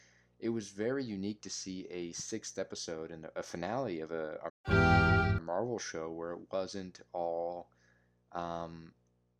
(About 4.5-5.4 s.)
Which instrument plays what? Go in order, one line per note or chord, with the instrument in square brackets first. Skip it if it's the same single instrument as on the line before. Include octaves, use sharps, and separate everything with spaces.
[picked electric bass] G1 G#2 [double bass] E2 [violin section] G4 [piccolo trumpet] F6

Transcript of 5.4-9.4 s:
Marvel show where it wasn't all um,